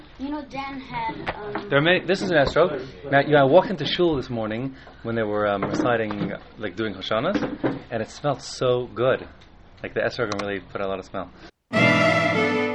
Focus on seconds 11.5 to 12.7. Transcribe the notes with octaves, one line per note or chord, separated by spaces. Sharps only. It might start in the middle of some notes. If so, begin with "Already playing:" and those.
G#2 B2 E3 D4 E5 F5
B3 D4 A4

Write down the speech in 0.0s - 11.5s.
You know, Dan had. Um, there are many. This is an esrog. Now, you know, I walked into shul this morning when they were um, reciting, like doing hoshanas, and it smelled so good. Like the esrog really put out a lot of smell.